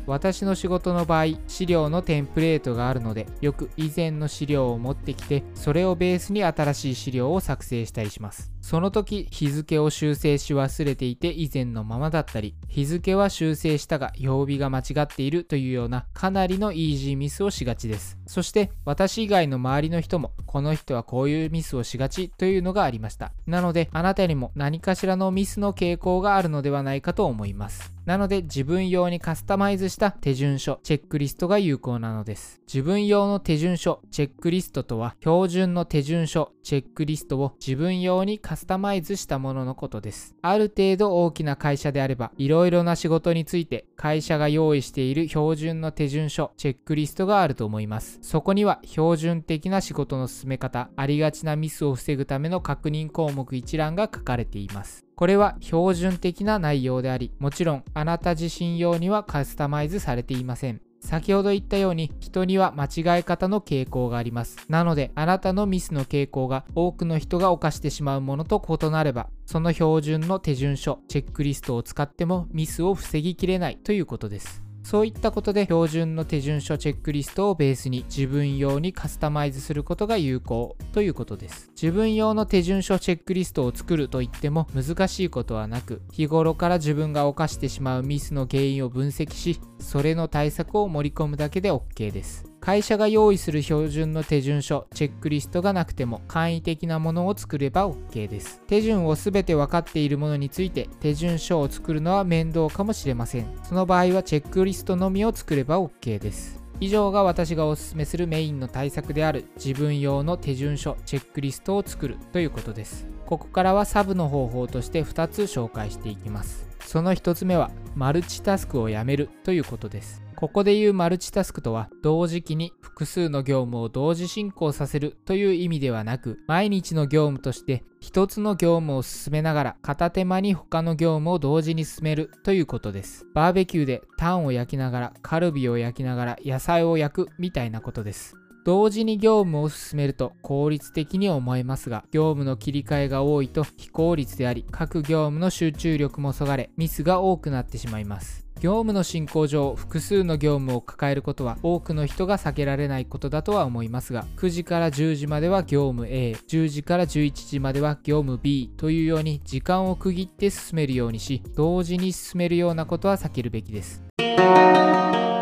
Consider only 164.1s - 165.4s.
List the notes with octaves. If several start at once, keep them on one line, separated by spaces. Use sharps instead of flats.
A#3
F#3
D#4
D#4
D#4
A#3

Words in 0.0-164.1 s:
私の仕事の場合、資料のテンプレートがあるので、よく以前の資料を持ってきて、それをベースに新しい資料を作成したりします。その時、日付を修正し忘れていて以前のままだったり、日付は修正したが曜日が間違っているというようなかなりのイージーミスをしがちです。そして、私以外の周りの人も、この人はこういうミスをしがちというのがありました。なので、あなたにも何かしらのミスの傾向があるのではないかと思います。なので自分用にカスタマイズした手順書、チェックリストが有効なのです。自分用の手順書、チェックリストとは標準の手順書、チェックリストを自分用にカスタマイズしたもののことです。ある程度大きな会社であれば、いろいろな仕事について会社が用意している標準の手順書、チェックリストがあると思います。そこには標準的な仕事の進め方、ありがちなミスを防ぐための確認項目一覧が書かれています。これは標準的な内容であり、もちろんあなた自身用にはカスタマイズされていません。先ほど言ったように人には間違え方の傾向があります。なのであなたのミスの傾向が多くの人が犯してしまうものと異なれば、その標準の手順書、チェックリストを使ってもミスを防ぎきれないということです。そういったことで標準の手順書チェックリストをベースに自分用にカスタマイズすることが有効ということです。自分用の手順書チェックリストを作ると言っても難しいことはなく、日頃から自分が犯してしまうミスの原因を分析し、それの対策を盛り込むだけで OK です。会社が用意する標準の手順書、チェックリストがなくても簡易的なものを作れば OK です。手順をすべて分かっているものについて手順書を作るのは面倒かもしれません。その場合はチェックリストのみを作れば OK です。以上が私がおすすめするメインの対策である自分用の手順書、チェックリストを作るということです。ここからはサブの方法として2つ紹介していきます。その1つ目はマルチタスクをやめるということです。ここで言うマルチタスクとは同時期に複数の業務を同時進行させるという意味ではなく毎日の業務として一つの業務を進めながら片手間に他の業務を同時に進めるということです。バーベキューでタンを焼きながらカルビを焼きながら野菜を焼くみたいなことです。同時に業務を進めると効率的に思えますが、業務の切り替えが多いと非効率であり、各業務の集中力もそがれ、ミスが多くなってしまいます。業務の進行上複数の業務を抱えることは多くの人が避けられないことだとは思いますが9時から10時までは業務 A10 時から11時までは業務 B というように時間を区切って進めるようにし同時に進めるようなことは避けるべきです。